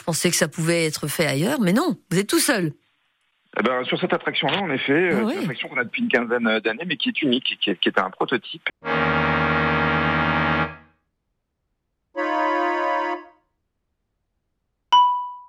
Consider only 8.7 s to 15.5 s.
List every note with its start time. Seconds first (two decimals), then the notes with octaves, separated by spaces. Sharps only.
8.84 E2 D#3 A#3 C#4
12.17 D#4 F4 C#5 B5
14.92 B5